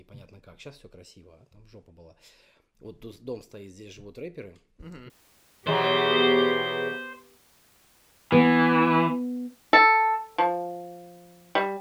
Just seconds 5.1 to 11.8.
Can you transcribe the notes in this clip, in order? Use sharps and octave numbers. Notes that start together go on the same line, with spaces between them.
B2 E3 F#3 B3 G4 G#4 C5
E3 B3
A4
F3
G3